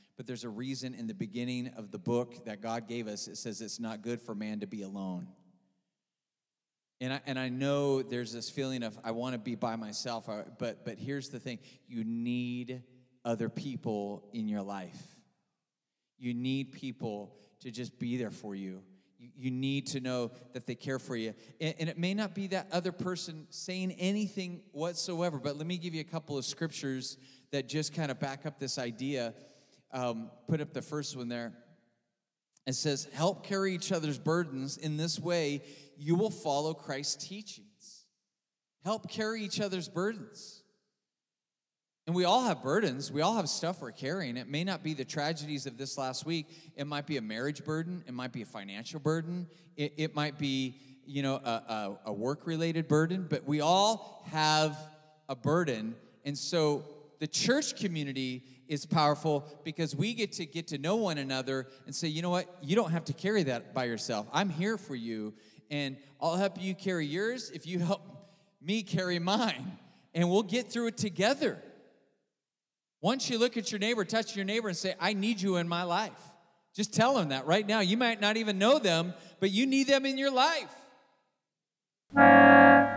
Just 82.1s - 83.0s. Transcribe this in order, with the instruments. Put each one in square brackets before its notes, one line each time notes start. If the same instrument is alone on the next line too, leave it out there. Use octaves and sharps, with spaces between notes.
[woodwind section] G#2 F#3 G3 A#3 C#4